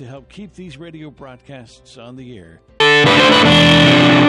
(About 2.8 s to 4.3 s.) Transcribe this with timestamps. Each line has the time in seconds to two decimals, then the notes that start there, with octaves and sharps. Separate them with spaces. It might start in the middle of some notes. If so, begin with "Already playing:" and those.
Already playing: D3 A4
3.06 A3 D4 B4
3.20 C5
3.32 B4
3.45 E2 D4
3.84 C3 F3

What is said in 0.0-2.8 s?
help keep these radio broadcasts on the air,